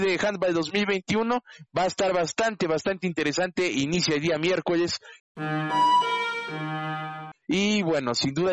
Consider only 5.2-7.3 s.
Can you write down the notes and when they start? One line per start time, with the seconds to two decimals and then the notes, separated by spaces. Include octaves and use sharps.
5.38 D#3
5.73 B5
6.05 A#4
6.52 D#3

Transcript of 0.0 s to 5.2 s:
de Handball 2021 va a estar bastante, bastante interesante, inicia el día miércoles,